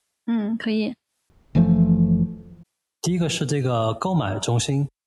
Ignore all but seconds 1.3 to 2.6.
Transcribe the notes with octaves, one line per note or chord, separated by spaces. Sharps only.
F#1 E3 F3 A3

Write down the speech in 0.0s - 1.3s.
嗯，可以。